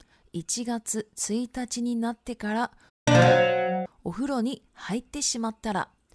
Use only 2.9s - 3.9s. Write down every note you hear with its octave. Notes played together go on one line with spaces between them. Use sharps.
D4
F3
F#3